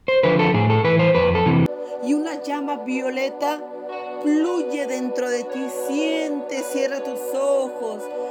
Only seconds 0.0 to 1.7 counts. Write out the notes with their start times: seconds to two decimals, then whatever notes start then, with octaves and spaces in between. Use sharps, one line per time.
0.08 C5
0.23 D3 F3 B4
0.39 A4
0.54 A2 G#4
0.70 A4
0.84 E3 B4
0.99 C5
1.15 F2 B4
1.35 A4
1.46 C3 E3